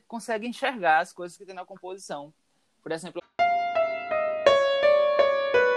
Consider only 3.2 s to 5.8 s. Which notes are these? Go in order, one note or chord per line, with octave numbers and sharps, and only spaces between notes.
F5
E5
D#5
C#5
D5
C#5
B4